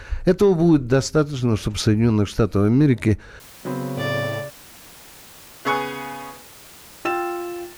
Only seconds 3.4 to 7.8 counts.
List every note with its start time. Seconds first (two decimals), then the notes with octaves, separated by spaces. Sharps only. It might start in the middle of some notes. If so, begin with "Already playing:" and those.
3.65 C#3 F#3 B3 C4
3.97 A2 D5
5.65 C#3 B3 G#4 C#6 F#6
7.05 F4 G5 E6 A6 E7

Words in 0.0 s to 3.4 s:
этого будет достаточно, чтобы Соединенных Штатов Америки